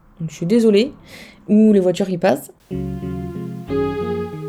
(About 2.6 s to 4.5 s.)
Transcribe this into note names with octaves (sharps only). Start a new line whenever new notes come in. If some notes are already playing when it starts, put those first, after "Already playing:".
C#2 C#3 F#3 F4
D#2 C#3 F#3
C3 F3 G#3
G#1 F#2 D#3 F#3 C#4 G#4
F#2 F3 A#3
D#3